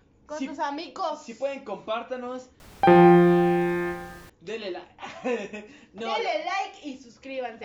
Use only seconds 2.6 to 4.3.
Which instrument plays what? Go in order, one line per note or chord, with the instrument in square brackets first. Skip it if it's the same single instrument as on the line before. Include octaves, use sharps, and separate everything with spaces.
[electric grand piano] F3 G5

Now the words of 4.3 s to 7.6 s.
Denle like. No, Denle like y suscríbanse.